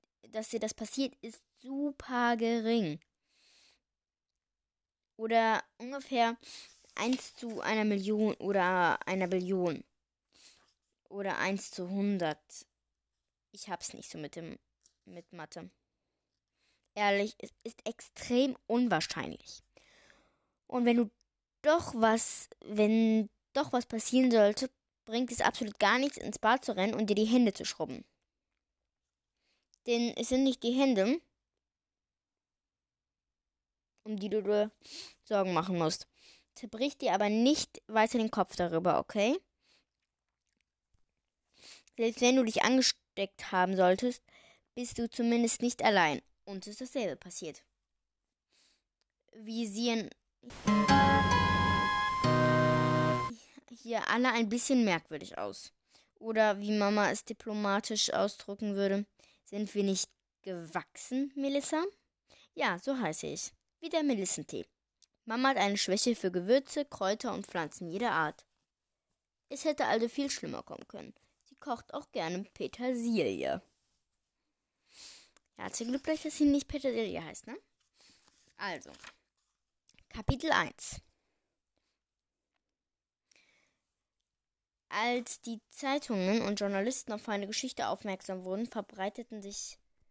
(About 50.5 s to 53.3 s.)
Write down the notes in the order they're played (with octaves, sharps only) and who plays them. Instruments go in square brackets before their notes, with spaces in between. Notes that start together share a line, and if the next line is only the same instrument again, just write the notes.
[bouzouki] D3 [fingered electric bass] G#3 [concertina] C6
[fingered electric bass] G1 F2 G3 [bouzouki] A3 C#4 [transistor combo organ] G#5
[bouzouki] B4
[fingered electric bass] B2 [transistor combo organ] D#3 [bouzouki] D#4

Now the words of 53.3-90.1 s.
hier alle ein bisschen merkwürdig aus. Oder wie Mama es diplomatisch ausdrücken würde, sind wir nicht gewachsen, Melissa? Ja, so heiße ich. Wie der Melissentee. Mama hat eine Schwäche für Gewürze, Kräuter und Pflanzen jeder Art. Es hätte also viel schlimmer kommen können. Sie kocht auch gerne Petersilie. Herzlichen Glückwunsch, dass sie nicht Petersilie heißt, ne? Also, Kapitel 1. Als die Zeitungen und Journalisten auf eine Geschichte aufmerksam wurden, verbreiteten sich